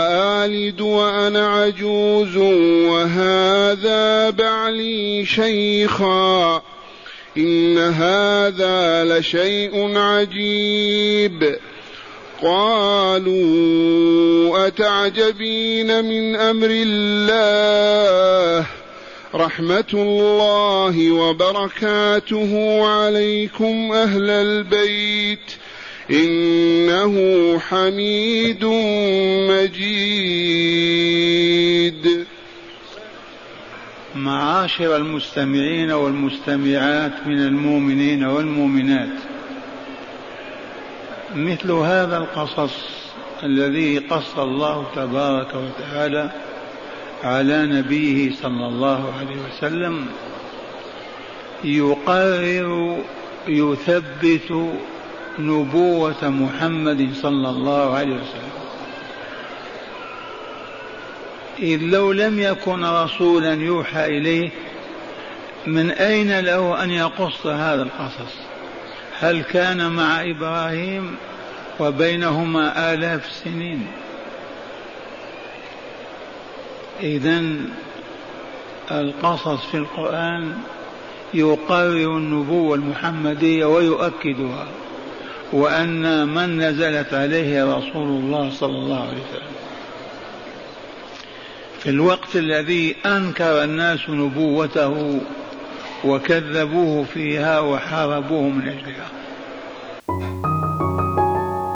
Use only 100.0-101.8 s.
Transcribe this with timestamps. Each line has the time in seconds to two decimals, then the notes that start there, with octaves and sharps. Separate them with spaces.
100.08 F#2 B5
100.44 D#3 D#6
100.63 D#6
100.80 F#2 C#6
100.98 D#6
101.17 F#3 G#5
101.35 A5